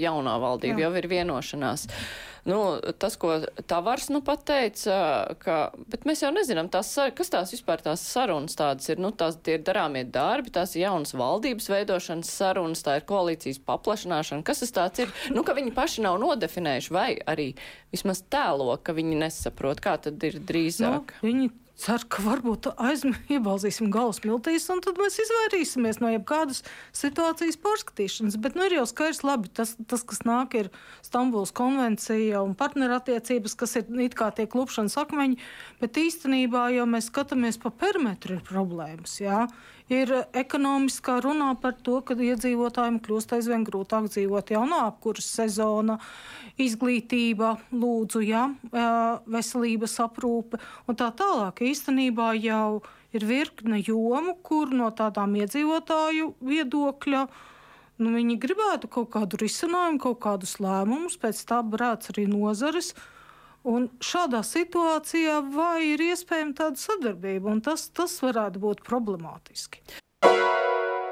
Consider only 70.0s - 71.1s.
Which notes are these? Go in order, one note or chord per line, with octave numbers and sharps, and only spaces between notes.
F#4 A#4 B4 C#5 E5 F5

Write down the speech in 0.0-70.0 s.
jaunā valdība, Jā. jau ir vienošanās. Nu, tas, ko Tavars nu pateica, ka, bet mēs jau nezinām, tās, kas tās vispār tās sarunas tādas ir. Nu, tās ir darāmie darbi, tās ir jaunas valdības veidošanas sarunas, tā ir koalīcijas paplašināšana. Kas tas tāds ir? Nu, ka viņi paši nav nodefinējuši vai arī vismaz tēlo, ka viņi nesaprot, kā tad ir drīzāk. Nu, viņi ceru, ka varbūt iebalzīsim galvas miltīs, un tad mēs izvairīsimies no jebkādas situācijas pārskatīšanas. Bet nu, ir jau skaidrs, labi, tas, tas, kas nāk, ir Stambuls konvencija un partnerattiecības, kas ir it kā tie klupšanas akmeņi, bet īstenībā jau mēs skatāmies pa perimetru ir problēmas. Jā. Ir ekonomiskā runā par to, ka iedzīvotājiem kļūst aizvien grūtāk dzīvot jaunā apkuras sezona, izglītība, lūdzu, jā, veselības aprūpe un tā tālāk īstenībā jau ir virkne jomu, kur no tādām iedzīvotāju viedokļa nu, viņi gribētu kaut kādu risinājumu, kaut kādus lēmumus, pēc tam varētu arī nozares. Un šādā situācijā vai ir iespējama tāda sadarbība, un tas, tas varētu būt problemātiski.